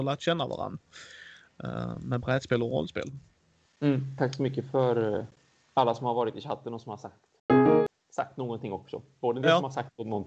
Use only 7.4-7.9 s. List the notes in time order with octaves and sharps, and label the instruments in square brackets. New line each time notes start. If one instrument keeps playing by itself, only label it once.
[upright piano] C3 G#4
D#3 A#3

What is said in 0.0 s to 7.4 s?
har lärt känna varandra. Eh, med brädspel och rollspel. Mm, tack så mycket för eh, alla som har varit i chatten och som har sagt,